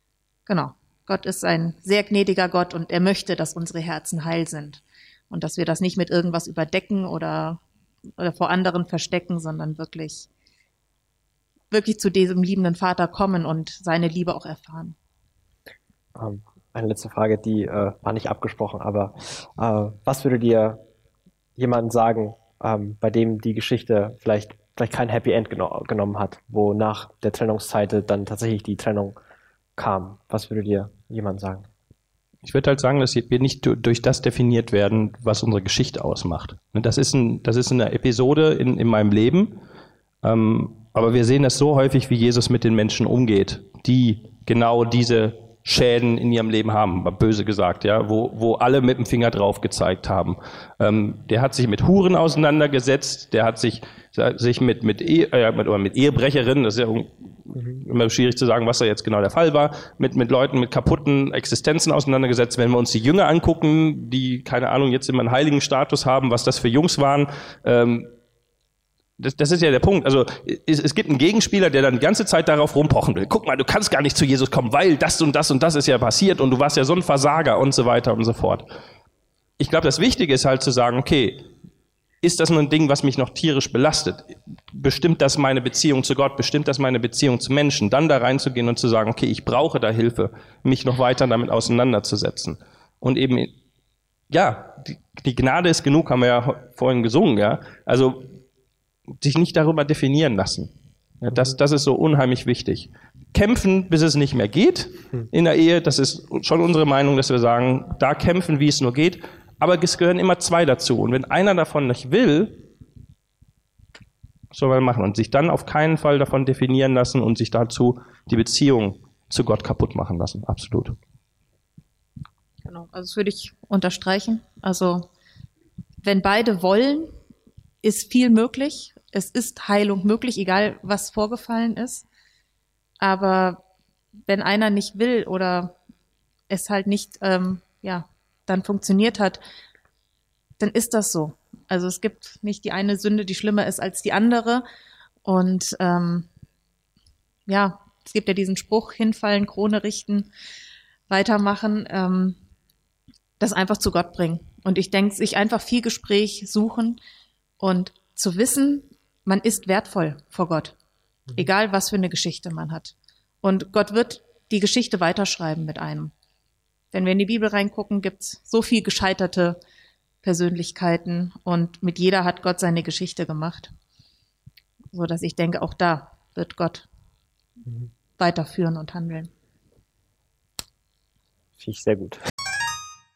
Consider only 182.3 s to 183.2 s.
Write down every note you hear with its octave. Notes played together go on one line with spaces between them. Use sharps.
C#6
G5
G#5
A#5
D#6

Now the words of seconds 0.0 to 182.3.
genau, Gott ist ein sehr gnädiger Gott und er möchte, dass unsere Herzen heil sind und dass wir das nicht mit irgendwas überdecken oder, oder vor anderen verstecken, sondern wirklich wirklich zu diesem liebenden Vater kommen und seine Liebe auch erfahren. Ähm, eine letzte Frage, die äh, war nicht abgesprochen, aber äh, was würde dir jemanden sagen, ähm, bei dem die Geschichte vielleicht, vielleicht kein Happy End geno genommen hat, wo nach der Trennungszeit dann tatsächlich die Trennung kam. Was würde dir jemand sagen? Ich würde halt sagen, dass wir nicht durch das definiert werden, was unsere Geschichte ausmacht. Das ist, ein, das ist eine Episode in, in meinem Leben, ähm, aber wir sehen das so häufig, wie Jesus mit den Menschen umgeht, die genau diese Schäden in ihrem Leben haben, böse gesagt, ja, wo, wo alle mit dem Finger drauf gezeigt haben. Ähm, der hat sich mit Huren auseinandergesetzt, der hat sich, sich mit, mit, Ehe, äh, mit, oder mit Ehebrecherinnen, das ist ja immer schwierig zu sagen, was da jetzt genau der Fall war, mit, mit Leuten mit kaputten Existenzen auseinandergesetzt. Wenn wir uns die Jünger angucken, die, keine Ahnung, jetzt immer einen heiligen Status haben, was das für Jungs waren, ähm, das, das ist ja der Punkt. Also es, es gibt einen Gegenspieler, der dann die ganze Zeit darauf rumpochen will. Guck mal, du kannst gar nicht zu Jesus kommen, weil das und das und das ist ja passiert und du warst ja so ein Versager und so weiter und so fort. Ich glaube, das Wichtige ist halt zu sagen, okay, ist das nur ein Ding, was mich noch tierisch belastet? Bestimmt das meine Beziehung zu Gott? Bestimmt das meine Beziehung zu Menschen? Dann da reinzugehen und zu sagen, okay, ich brauche da Hilfe, mich noch weiter damit auseinanderzusetzen. Und eben, ja, die, die Gnade ist genug, haben wir ja vorhin gesungen, ja. Also sich nicht darüber definieren lassen. Ja, das, das ist so unheimlich wichtig. Kämpfen, bis es nicht mehr geht in der Ehe, das ist schon unsere Meinung, dass wir sagen, da kämpfen, wie es nur geht. Aber es gehören immer zwei dazu. Und wenn einer davon nicht will, soll man machen und sich dann auf keinen Fall davon definieren lassen und sich dazu die Beziehung zu Gott kaputt machen lassen. Absolut. Genau, also das würde ich unterstreichen. Also wenn beide wollen, ist viel möglich. Es ist Heilung möglich, egal was vorgefallen ist. Aber wenn einer nicht will oder es halt nicht, ähm, ja, dann funktioniert hat, dann ist das so. Also es gibt nicht die eine Sünde, die schlimmer ist als die andere. Und ähm, ja, es gibt ja diesen Spruch, hinfallen, Krone richten, weitermachen, ähm, das einfach zu Gott bringen. Und ich denke, sich einfach viel Gespräch suchen, und zu wissen, man ist wertvoll vor Gott. Mhm. Egal, was für eine Geschichte man hat. Und Gott wird die Geschichte weiterschreiben mit einem. Wenn wir in die Bibel reingucken, gibt's so viel gescheiterte Persönlichkeiten und mit jeder hat Gott seine Geschichte gemacht. So dass ich denke, auch da wird Gott mhm. weiterführen und handeln. Finde ich sehr gut.